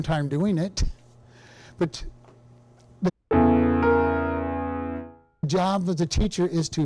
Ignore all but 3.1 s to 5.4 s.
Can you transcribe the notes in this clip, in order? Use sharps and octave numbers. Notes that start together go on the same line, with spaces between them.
E2 C#3 E3 A4
A#4